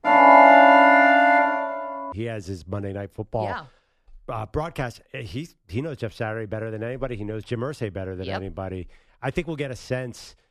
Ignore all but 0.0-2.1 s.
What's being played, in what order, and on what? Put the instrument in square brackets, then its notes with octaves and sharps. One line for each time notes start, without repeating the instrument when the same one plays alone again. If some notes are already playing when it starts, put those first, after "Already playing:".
[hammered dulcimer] C#4 E4 [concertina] D4 F5